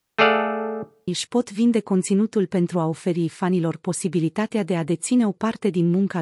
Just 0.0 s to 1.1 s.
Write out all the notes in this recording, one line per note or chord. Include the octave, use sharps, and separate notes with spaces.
A3 G#4 A4 D5 F5 F#5